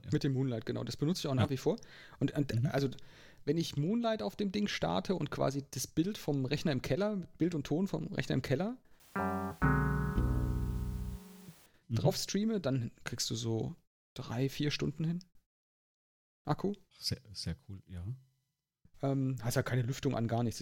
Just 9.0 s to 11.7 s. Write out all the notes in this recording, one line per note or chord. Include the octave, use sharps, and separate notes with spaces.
F#2 G3
B1 D3 F#3 G#3 C4
F#1 B1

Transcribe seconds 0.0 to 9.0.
Ja. Mit dem Moonlight, genau. Das benutze ich auch ja. nach wie vor. Und, und mhm. also, wenn ich Moonlight auf dem Ding starte und quasi das Bild vom Rechner im Keller, Bild und Ton vom Rechner im Keller